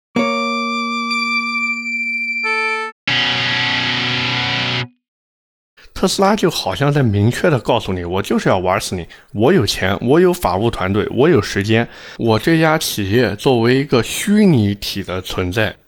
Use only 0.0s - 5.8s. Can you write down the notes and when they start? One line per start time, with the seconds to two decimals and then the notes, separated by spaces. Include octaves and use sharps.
0.16 A#3 C#5 D6
1.11 D7
2.44 A4
3.08 B2 C#4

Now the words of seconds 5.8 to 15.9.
特斯拉就好像在明确的告诉你，我就是要玩死你。我有钱，我有法务团队，我有时间，我这家企业作为一个虚拟体的存在。